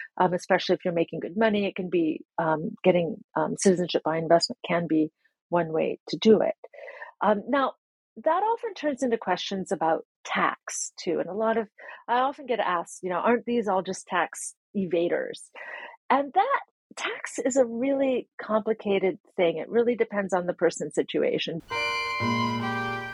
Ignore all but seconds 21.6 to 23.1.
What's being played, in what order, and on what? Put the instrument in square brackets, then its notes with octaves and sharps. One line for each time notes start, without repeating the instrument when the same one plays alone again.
[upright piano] A#4 D5 [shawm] C6 [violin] F#6 D7
[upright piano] A#2 G#3 A#3 [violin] B5
[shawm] G4 [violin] G5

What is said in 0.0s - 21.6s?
um, especially if you're making good money it can be um, getting um, citizenship by investment can be one way to do it. Um, now that often turns into questions about tax too. And a lot of, I often get asked, you know, aren't these all just tax evaders? And that tax is a really complicated thing. It really depends on the person's situation.